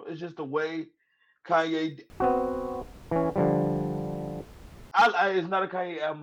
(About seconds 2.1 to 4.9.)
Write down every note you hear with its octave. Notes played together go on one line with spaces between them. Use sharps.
B3 C4 F#4
E3 C#4
D3 F3 G3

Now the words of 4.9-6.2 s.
I, I it's not a Kanye album.